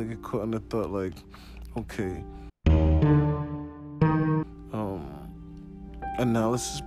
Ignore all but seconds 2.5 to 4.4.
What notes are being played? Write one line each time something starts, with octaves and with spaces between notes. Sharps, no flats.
D#2
D3
D#3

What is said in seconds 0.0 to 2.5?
I get caught in the thought like, okay,